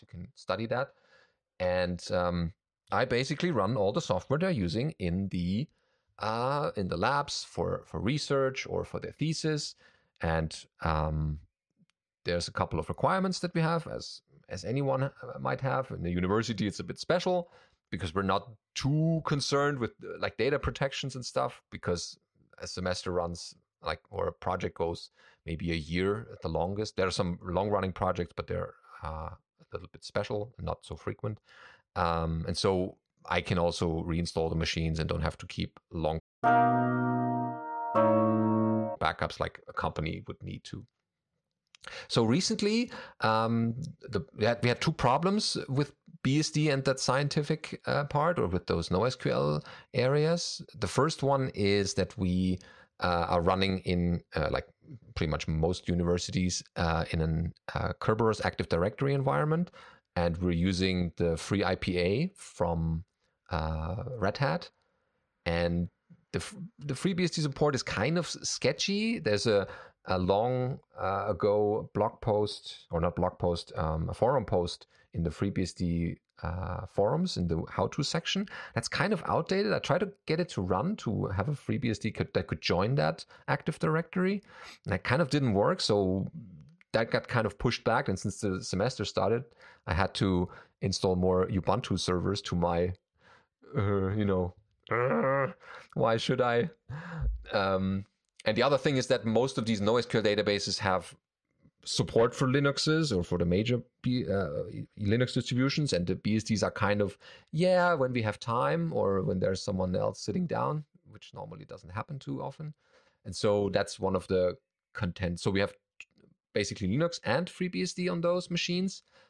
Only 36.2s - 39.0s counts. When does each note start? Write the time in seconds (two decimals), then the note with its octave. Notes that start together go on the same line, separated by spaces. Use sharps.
36.44 B2 A#3 D#4 A#4
37.95 A2 D#4 C#5 E5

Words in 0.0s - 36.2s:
You can study that. And um, I basically run all the software they're using in the uh, in the labs for for research or for their thesis, and um, there's a couple of requirements that we have, as as anyone uh, might have. In the university, it's a bit special because we're not too concerned with uh, like data protections and stuff because a semester runs like or a project goes maybe a year at the longest. There are some long running projects, but they're uh, a little bit special not so frequent. Um, and so I can also reinstall the machines and don't have to keep long